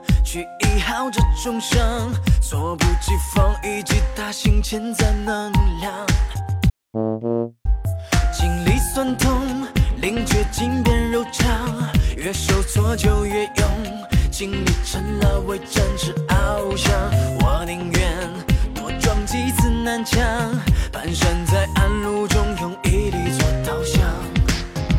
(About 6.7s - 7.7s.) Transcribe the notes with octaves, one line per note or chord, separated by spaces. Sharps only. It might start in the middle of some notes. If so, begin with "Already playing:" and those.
A2
A#2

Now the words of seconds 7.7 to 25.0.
经历酸痛，令绝境变柔肠，越受挫就越勇，经历成了为真实翱翔。我宁愿多撞几次南墙，蹒跚在暗路中用毅力做导向。